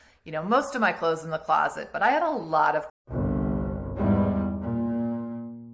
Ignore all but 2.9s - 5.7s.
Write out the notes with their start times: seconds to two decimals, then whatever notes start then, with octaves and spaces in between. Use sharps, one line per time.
3.08 G1 C2
3.97 E2 G#2 G3
4.61 A#2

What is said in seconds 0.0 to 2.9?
you know, most of my clothes in the closet, but I had a lot of